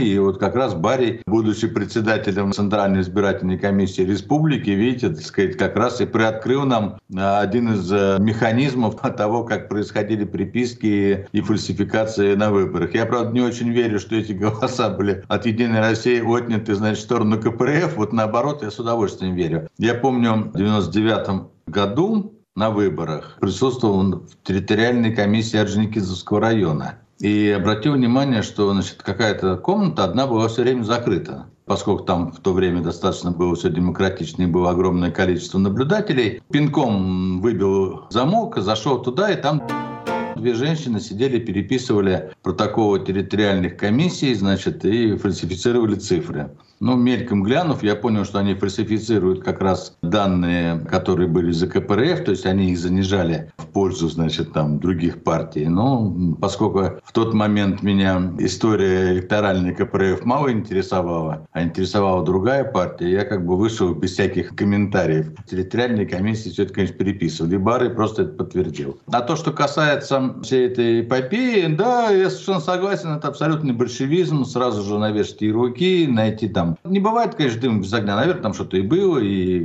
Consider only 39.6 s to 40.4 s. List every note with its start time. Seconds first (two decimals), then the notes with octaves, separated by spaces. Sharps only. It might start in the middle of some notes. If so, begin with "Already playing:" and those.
Already playing: C2 A#2
39.69 D4 D5
40.07 G2 F3 A3 A#3 A#4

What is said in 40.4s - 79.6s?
две женщины сидели, переписывали протоколы территориальных комиссий, значит, и фальсифицировали цифры. Ну, мельком глянув, я понял, что они фальсифицируют как раз данные, которые были за КПРФ, то есть они их занижали в пользу, значит, там, других партий. Но поскольку в тот момент меня история электоральной КПРФ мало интересовала, а интересовала другая партия, я как бы вышел без всяких комментариев. Территориальные комиссии все это, конечно, переписывали. Бары просто это подтвердил. А то, что касается всей этой эпопеи, да, я совершенно согласен, это абсолютный большевизм. Сразу же навешать ярлыки, найти там... Не бывает, конечно, дым без огня. Наверное, там что-то и было, и